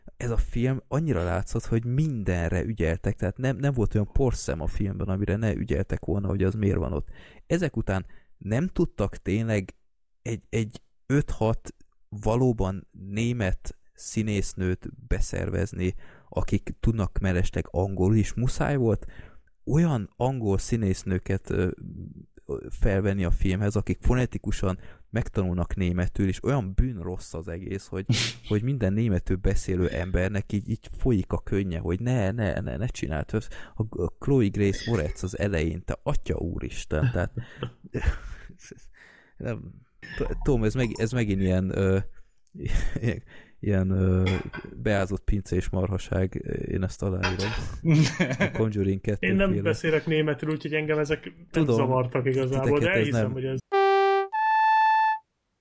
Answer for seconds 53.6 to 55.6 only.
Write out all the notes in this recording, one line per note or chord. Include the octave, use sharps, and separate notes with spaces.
G4
A5